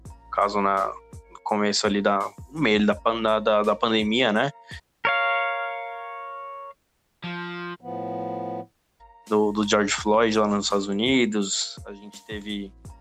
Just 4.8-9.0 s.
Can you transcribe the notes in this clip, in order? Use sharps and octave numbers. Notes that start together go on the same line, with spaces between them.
A#4 C#5 F5
F3
A2 F3 B3